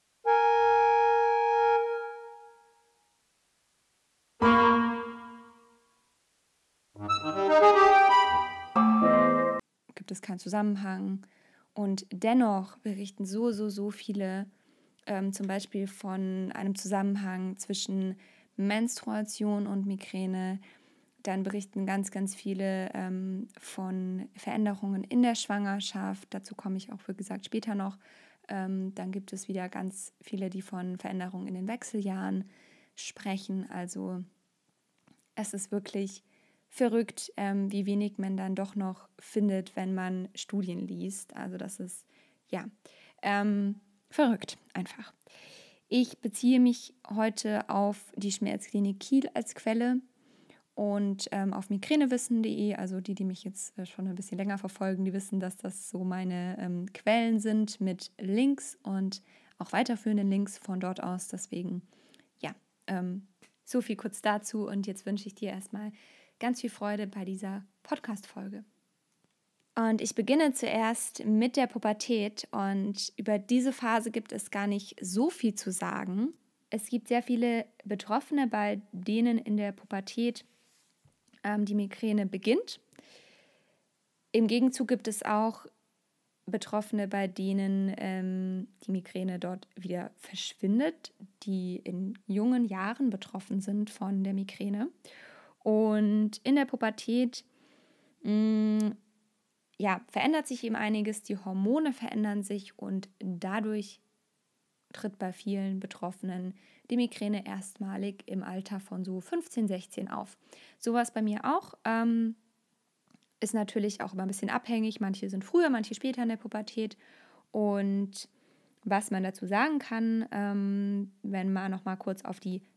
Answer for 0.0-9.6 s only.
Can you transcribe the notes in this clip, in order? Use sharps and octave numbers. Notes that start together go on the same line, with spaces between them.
A#4 G#5
A#3 B5 C#6
G#2
E6
D#3
G3
D#4
G#4
G4
G5
B5
E2
A3 G#5 D6 E6
E2 C5 D#5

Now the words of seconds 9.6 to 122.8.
gibt es keinen Zusammenhang, und dennoch berichten so, so, so viele ähm, zum Beispiel von einem Zusammenhang zwischen Menstruation und Migräne. Dann berichten ganz, ganz viele ähm, von Veränderungen in der Schwangerschaft. Dazu komme ich auch, wie gesagt, später noch. Ähm, dann gibt es wieder ganz viele, die von Veränderungen in den Wechseljahren sprechen. Also es ist wirklich verrückt, ähm, wie wenig man dann doch noch findet, wenn man Studien liest. Also das ist, ja, ähm, verrückt einfach. Ich beziehe mich heute auf die Schmerzklinik Kiel als Quelle und ähm, auf migränewissen.de. Also die, die mich jetzt äh, schon ein bisschen länger verfolgen, die wissen, dass das so meine ähm, Quellen sind mit Links und auch weiterführenden Links von dort aus. Deswegen, ja, ähm, so viel kurz dazu. Und jetzt wünsche ich dir erstmal ganz viel Freude bei dieser Podcast-Folge. Und ich beginne zuerst mit der Pubertät und über diese Phase gibt es gar nicht so viel zu sagen. Es gibt sehr viele Betroffene, bei denen in der Pubertät ähm, die Migräne beginnt. Im Gegenzug gibt es auch Betroffene, bei denen ähm, die Migräne dort wieder verschwindet, die in jungen Jahren betroffen sind von der Migräne. Und in der Pubertät mh, mm, ja, verändert sich eben einiges, die Hormone verändern sich und dadurch tritt bei vielen Betroffenen die Migräne erstmalig im Alter von so 15, 16 auf. Sowas bei mir auch. Ähm, ist natürlich auch immer ein bisschen abhängig. Manche sind früher, manche später in der Pubertät. Und was man dazu sagen kann, ähm, wenn man noch mal kurz auf die